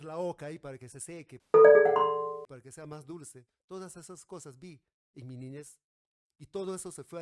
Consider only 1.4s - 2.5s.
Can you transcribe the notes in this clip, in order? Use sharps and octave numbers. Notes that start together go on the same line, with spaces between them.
A4
D5
G#4
F#5
C6